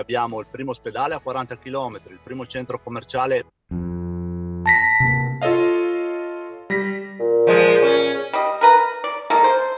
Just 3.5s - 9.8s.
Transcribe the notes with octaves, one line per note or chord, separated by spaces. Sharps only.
F2
A5 A#6 B6
C3 A#3
F4 A4 C#5 D#5 F5
G3 A#6 B6
A#2
F3 G#3
C#4
G3 D#5
A#4 B4 A#5
D5
G#3 A#3 A4
C5